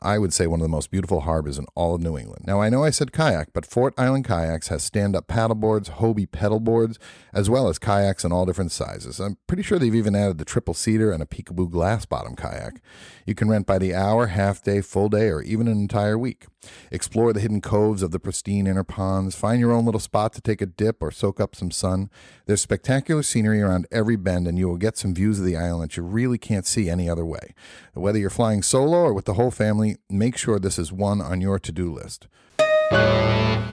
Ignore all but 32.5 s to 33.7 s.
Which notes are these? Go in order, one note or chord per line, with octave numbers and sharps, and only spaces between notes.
D#5
D#1 A2 C#5 F#6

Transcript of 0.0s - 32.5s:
I would say one of the most beautiful harbors in all of New England. Now, I know I said kayak, but Fort Island Kayaks has stand-up paddleboards, Hobie pedal boards, as well as kayaks in all different sizes. I'm pretty sure they've even added the triple seater and a peekaboo glass bottom kayak. You can rent by the hour, half day, full day, or even an entire week. Explore the hidden coves of the pristine inner ponds. Find your own little spot to take a dip or soak up some sun. There's spectacular scenery around every bend, and you will get some views of the island that you really can't see any other way. Whether you're flying solo or with the whole family, make sure this is one on your to do list.